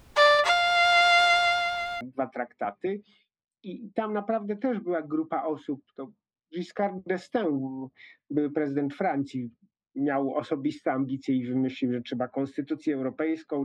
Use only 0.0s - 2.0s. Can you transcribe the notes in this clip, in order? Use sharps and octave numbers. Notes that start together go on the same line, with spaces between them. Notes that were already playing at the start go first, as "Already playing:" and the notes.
D5
F5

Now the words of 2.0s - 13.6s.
dwa traktaty. I tam naprawdę też była grupa osób, to Giscard d'Estaing, był prezydent Francji, miał osobiste ambicje i wymyślił, że trzeba konstytucję europejską,